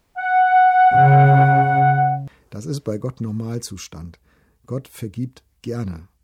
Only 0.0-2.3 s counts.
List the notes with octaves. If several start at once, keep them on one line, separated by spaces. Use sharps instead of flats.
F#5
C#3